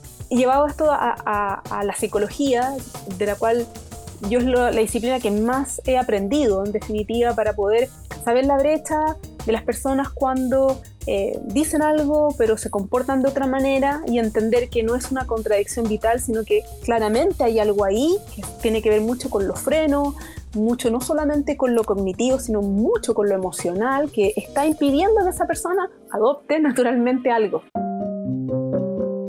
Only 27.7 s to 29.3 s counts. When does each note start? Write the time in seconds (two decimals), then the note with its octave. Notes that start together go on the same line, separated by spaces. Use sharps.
27.75 G3 F5
28.00 G3 D#5
28.25 C3
28.48 C3 C5
28.73 G3 C#5
28.97 G3 C5